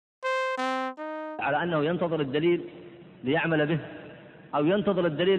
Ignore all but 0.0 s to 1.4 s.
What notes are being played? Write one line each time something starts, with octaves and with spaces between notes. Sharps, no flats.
C5
C4
D#4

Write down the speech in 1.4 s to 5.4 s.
على أنه ينتظر الدليل ليعمل به أو ينتظر الدليل